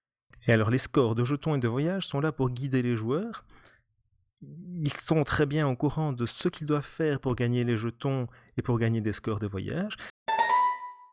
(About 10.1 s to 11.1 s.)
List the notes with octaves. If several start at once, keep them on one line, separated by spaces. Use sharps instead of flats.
A5
A#5
B5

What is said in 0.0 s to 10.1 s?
Et alors les scores de jetons et de voyage sont là pour guider les joueurs. Ils sont très bien au courant de ce qu'ils doivent faire pour gagner les jetons et pour gagner des scores de voyage.